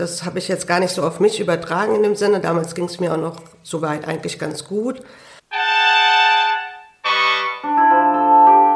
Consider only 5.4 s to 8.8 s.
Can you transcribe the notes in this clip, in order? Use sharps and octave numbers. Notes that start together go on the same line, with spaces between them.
G#4 F#5 G5 A5
G3 B4 D#5 A5 C#6
D4
E4
F3
A4
G4